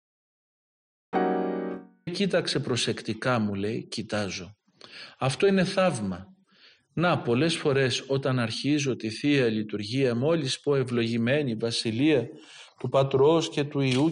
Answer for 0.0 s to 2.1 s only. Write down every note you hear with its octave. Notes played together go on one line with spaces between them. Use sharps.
F#3 G3 A#3 C#4 D#4 F#5